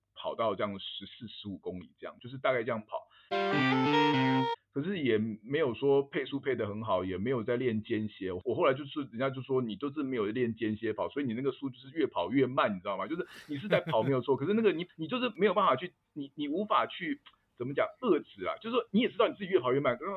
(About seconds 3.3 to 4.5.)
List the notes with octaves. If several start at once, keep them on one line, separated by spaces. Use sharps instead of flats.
G3 F4
D3 G4
C3
A4
D3
A#4
C3 A#4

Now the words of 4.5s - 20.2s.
可是也没有说配速配得很好，也没有在练间歇。我后来就是人家就说你都是没有练间歇跑，所以你那个速就是越跑越慢，你知道吗？就是你是在跑没有错，可是那个你你就是没有办法去，你你无法去。怎么讲遏制啊？就是说你也知道你自己越跑越慢，